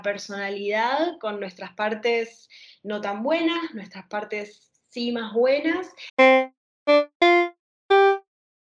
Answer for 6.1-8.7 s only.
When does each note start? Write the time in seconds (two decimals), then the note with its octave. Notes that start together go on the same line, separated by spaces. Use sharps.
6.19 C4
6.88 D4
7.22 F4
7.90 G4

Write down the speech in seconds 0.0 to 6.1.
personalidad, con nuestras partes no tan buenas, nuestras partes sí más buenas,